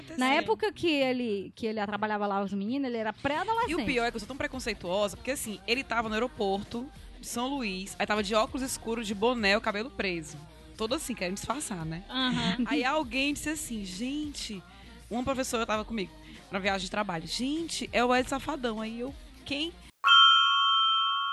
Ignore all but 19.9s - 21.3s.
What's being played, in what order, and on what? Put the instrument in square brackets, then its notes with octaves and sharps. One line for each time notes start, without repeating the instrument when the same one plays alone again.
[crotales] C#6 E6 F6 E7 G7